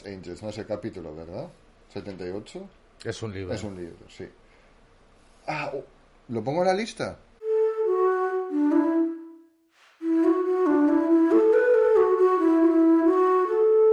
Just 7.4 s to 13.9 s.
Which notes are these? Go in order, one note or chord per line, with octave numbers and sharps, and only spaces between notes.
A4
F#4
D4
E4
E4
F#4
F#4
D4
E4
E4
A4
B4
A4
F#4
F#4
E4
F#4
E4
F#4
A4